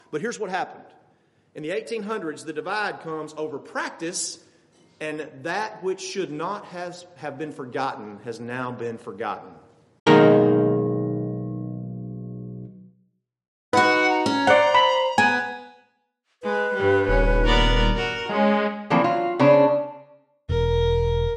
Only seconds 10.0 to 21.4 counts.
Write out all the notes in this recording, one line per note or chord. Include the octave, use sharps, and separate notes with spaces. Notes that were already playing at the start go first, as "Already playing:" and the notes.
B1 D#3 G#3 A#3 A#4
D#4 F#4 B4 F#5
A#5
C#4
C5 D5 F#5
B5
B3 G#5
G#3 B4
G2 G3
D#1 C#4
B3 A#4 D5
F#4 A#4
G#3 C#4
D3 E3 F3 A3 A#3 C4
F#3 F4
C#3 B3 C#4 D4 C5
E1 A#4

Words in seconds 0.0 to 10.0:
But here's what happened. In the 1800s, the divide comes over practice, and that which should not has, have been forgotten has now been forgotten.